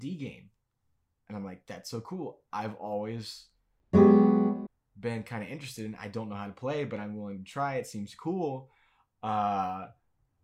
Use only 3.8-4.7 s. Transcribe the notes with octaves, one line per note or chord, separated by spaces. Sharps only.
F#3 G#3 B3 G4